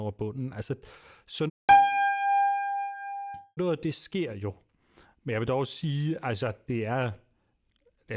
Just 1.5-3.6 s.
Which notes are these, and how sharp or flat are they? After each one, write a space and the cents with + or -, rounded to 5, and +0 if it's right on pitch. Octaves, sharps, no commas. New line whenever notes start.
G5 +30